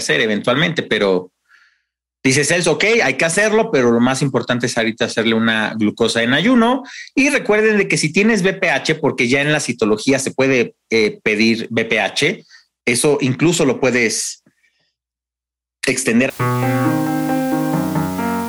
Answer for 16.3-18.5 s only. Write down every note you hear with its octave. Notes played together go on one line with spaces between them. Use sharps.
B2
C4
D#3
C4
C4
D#3
F#2
F#2
A#3